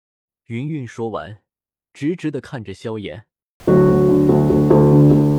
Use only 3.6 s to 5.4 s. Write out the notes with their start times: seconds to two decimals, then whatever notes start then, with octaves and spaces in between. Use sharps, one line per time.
3.67 D2 F#3 F#4
3.88 D2
4.09 D3
4.29 D2
4.50 D2
4.70 D2
4.91 D3
5.11 D2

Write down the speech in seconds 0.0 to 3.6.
云云说完。直直的看着萧炎，